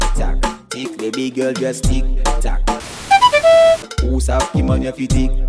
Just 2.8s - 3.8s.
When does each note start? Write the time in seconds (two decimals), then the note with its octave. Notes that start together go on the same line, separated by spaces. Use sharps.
3.10 G5
3.21 B5
3.32 D5
3.43 E5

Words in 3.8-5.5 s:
Who's have him on your feet tick